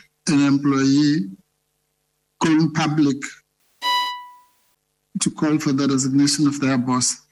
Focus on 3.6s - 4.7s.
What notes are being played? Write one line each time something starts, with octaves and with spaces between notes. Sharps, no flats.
B5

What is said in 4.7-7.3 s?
to call for the resignation of their boss?